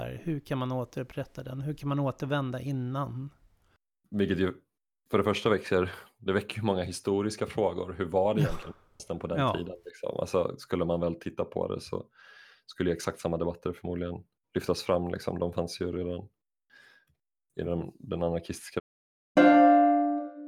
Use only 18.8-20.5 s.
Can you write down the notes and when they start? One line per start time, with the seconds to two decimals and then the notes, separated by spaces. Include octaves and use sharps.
19.37 D4 C5 F5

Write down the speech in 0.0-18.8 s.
här, hur kan man återupprätta den? Hur kan man återvända innan? Vilket ju för det första väcker, det väcker många historiska frågor. Hur var det egentligen på den ja. tiden? Liksom? Alltså, skulle man väl titta på det så skulle exakt samma debatter förmodligen lyftas fram. Liksom. De fanns ju redan i den, den anarkistiska